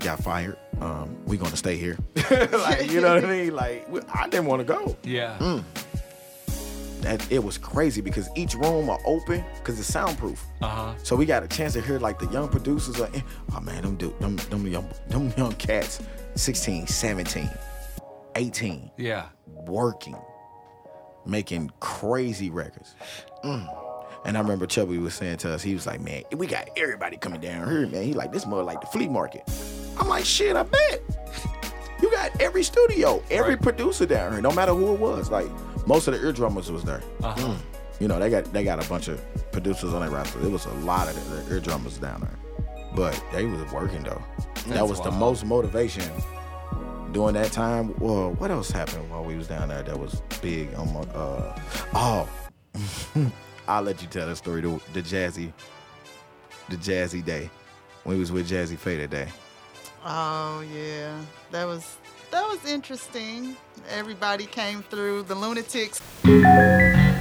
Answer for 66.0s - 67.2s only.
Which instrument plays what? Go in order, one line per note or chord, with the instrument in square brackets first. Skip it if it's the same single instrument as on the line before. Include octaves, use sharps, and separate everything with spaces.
[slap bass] F#2 A2 C3 [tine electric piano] C4 G#4
[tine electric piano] F#5 A6
C5 G#6
B1 B6
[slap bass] F#1 A#2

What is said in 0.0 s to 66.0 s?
got fired. Um, we gonna stay here. like, you know what I mean? Like I didn't want to go. Yeah. Mm. That it was crazy because each room are open because it's soundproof. Uh huh. So we got a chance to hear like the young producers are. Oh man, them dude, them, them young them young cats, 16, 17, 18, Yeah. working, making crazy records. Mm. And I remember Chubby was saying to us, he was like, man, we got everybody coming down here, man. He like, this more like the flea market. I'm like, shit, I bet. You got every studio, every Right. producer down here, no matter who it was. Like most of the Eardrummers was there. Uh huh. You know, they got they got a bunch of producers on their roster. It was a lot of the, the Eardrummers down there. But they was working though. that That's was the most motivation during that time. Well, what else happened while we was down there that was big on my uh oh I'll let you tell the story, the, the jazzy the jazzy day. When we was with Jazze Pha that day. Oh yeah, that was that was interesting. Everybody came through. The Lunatics